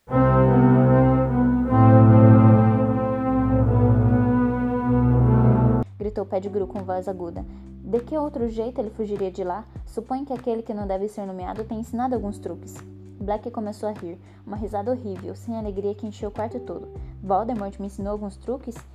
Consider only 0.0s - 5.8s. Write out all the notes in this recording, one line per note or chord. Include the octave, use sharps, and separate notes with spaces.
C2 C3 C4
B3
C4
B3
B1 A2 C4
C4
C4
B1 A2
B3
B3
C2 B2
A3